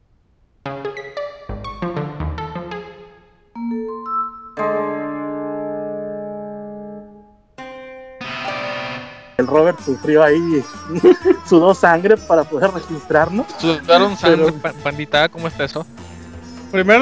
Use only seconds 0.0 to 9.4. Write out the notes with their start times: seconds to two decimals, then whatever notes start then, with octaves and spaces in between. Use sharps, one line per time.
0.66 C#3
0.85 G#4
0.97 B6
1.17 D5
1.49 G#1
1.64 C#6
1.82 F3
1.97 D3
2.20 D#2
2.38 A4
2.55 F3
2.71 G#4
3.56 A#3
3.71 A4
3.88 C6
4.06 E6
4.57 D3 G#3
7.58 C4
8.21 C3 B3
8.45 D5 G5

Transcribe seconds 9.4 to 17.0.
el Robert sufrió ahí, sudó sangre para poder registrarnos. ¿Sudaron sangre, pa- pandita? ¿Cómo está eso? Primero